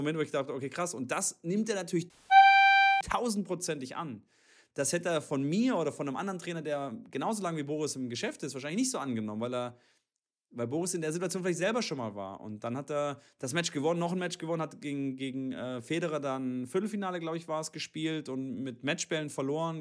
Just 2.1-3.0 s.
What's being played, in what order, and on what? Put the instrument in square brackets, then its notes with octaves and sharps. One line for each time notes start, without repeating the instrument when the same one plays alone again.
[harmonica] G5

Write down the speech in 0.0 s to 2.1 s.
Moment, wo ich dachte, okay, krass. Und das nimmt er natürlich